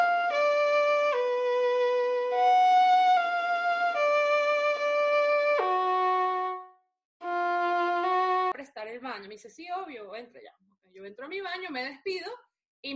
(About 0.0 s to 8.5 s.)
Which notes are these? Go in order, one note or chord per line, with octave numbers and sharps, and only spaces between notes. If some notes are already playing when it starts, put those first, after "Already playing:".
Already playing: F5
D5
B4
F#5
F5
D5
D5
F#4
F4
F#4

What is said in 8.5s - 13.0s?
prestar el baño. Me dice, sí, obvio, entra ya. Yo entro a mi baño, me despido y